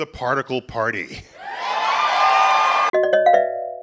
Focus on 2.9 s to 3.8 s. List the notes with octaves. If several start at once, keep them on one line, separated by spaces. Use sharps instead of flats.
F#4 D#5
D5
C#5 D#5
F5
B4 D5 E5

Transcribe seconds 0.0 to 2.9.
particle party.